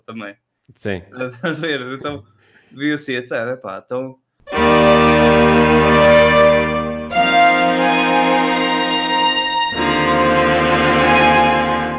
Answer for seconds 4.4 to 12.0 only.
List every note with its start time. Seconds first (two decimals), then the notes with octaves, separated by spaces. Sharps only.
4.52 D#2 D#3 G3 D5
5.82 D5
7.13 F3 C4 D#4 A#4 F5
7.79 G#5
8.43 A#5
9.74 D#2 D3 F3 C4
11.04 G#5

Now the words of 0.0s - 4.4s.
também. Sim. Estás a ver? Então, viu assim, até, pá, então